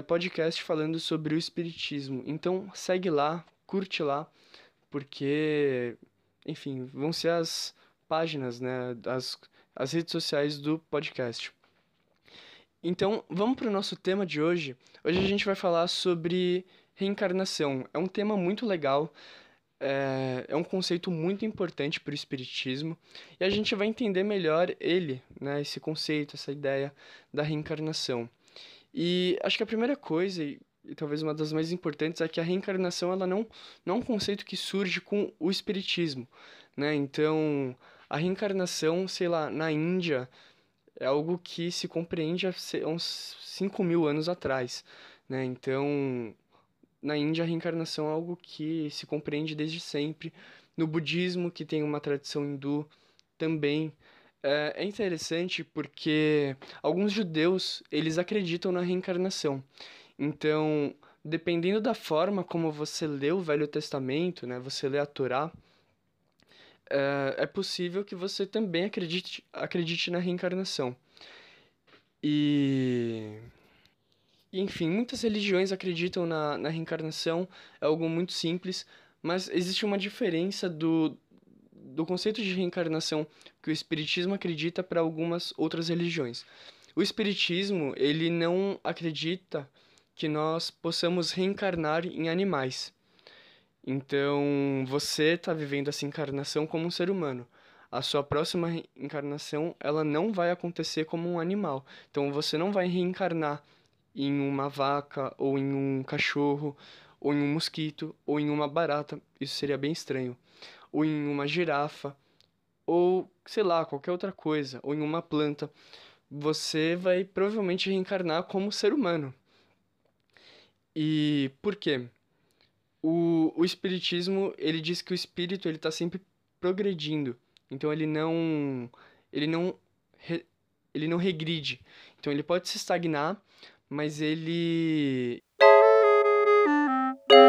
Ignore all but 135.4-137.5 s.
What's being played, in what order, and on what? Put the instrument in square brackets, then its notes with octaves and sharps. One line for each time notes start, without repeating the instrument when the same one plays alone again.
[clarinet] G#4 [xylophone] C#5 E5 A5 C6
[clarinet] A4
G#4
G#4
G#4
D4
C4
[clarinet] C4 [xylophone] G#4 C#5 F5